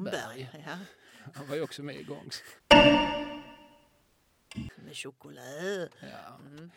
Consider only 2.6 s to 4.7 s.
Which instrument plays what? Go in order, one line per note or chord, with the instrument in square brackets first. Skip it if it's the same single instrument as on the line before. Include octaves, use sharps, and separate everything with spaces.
[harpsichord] D4 A5 A#5